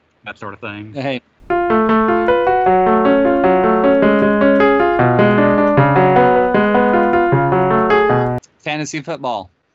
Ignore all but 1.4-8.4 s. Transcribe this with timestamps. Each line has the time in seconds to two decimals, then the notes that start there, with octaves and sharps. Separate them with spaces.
1.50 F4
1.70 A3
1.89 A3
2.08 F4
2.28 B4
2.47 F#4
2.66 F#3
2.86 A3
3.05 C#4
3.25 F4
3.44 F#3
3.64 A3
3.84 C#4
4.02 G#3
4.22 G#3
4.41 C#4
4.60 G#4
4.80 F4
4.99 B2
5.19 G#3
5.38 D4
5.58 D4
5.77 C#3
5.96 F#3
6.16 B3
6.36 B4
6.54 G#3
6.74 B3
6.93 F4
7.13 F4
7.32 C#3
7.52 F#3
7.70 A3
7.90 G#4
8.09 B2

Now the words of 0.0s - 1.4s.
that sort of thing. Hey,